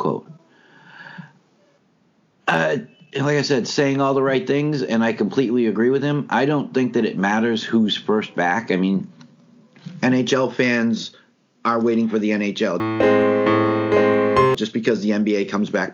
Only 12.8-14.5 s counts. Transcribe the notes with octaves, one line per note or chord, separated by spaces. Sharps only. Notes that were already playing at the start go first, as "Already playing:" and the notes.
Already playing: A2
G#3 C4
A2
G#3 C4
C3 C6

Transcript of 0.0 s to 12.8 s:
quote. Uh, like I said, saying all the right things, and I completely agree with him. I don't think that it matters who's first back. I mean, NHL fans are waiting for the NHL.